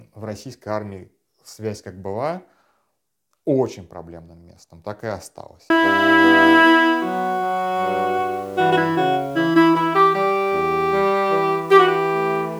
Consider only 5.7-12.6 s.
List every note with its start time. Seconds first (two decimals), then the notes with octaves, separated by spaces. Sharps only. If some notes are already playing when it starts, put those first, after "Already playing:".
Already playing: E4
5.83 G2
6.23 B3
6.62 B3
7.02 F#3 F#4
7.41 F#3
7.80 G2
8.19 G2
8.58 E3 F#4
8.73 F#4
8.78 E4
8.97 C#3 F#4
9.36 E3 E4
9.56 E4
9.75 E3 E4
9.95 G4
10.14 G3 G4
10.54 E2
10.93 G3
11.32 E3
11.71 E3 G4
11.79 F#4
11.88 G4
12.11 A3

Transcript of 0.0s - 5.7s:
в российской армии связь как была, очень проблемным местом, так и осталось.